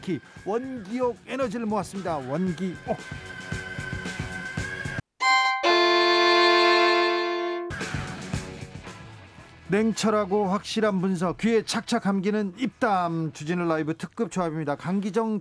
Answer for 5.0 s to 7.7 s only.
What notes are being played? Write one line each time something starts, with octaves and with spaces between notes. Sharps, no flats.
G5 C6
A3 F4